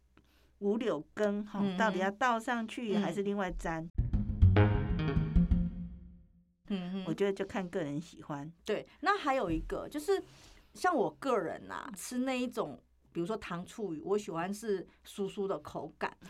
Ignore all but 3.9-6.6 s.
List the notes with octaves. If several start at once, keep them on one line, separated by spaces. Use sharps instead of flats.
A#2
G#2
G#2
F#2
G#2
C#3
F3
D#3
C#3
D#3
F3
F3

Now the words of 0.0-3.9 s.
五柳羹哈，到底要倒上去还是另外沾？